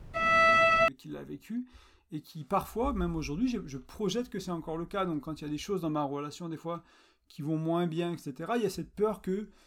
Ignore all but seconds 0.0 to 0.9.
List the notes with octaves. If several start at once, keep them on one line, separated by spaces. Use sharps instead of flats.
E5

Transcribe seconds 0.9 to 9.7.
l'a vécu, et qui parfois, même aujourd'hui, je, projette que c'est encore le cas. Donc quand il y a des choses dans ma relation, des fois, qui vont moins bien, etc., il y a cette peur que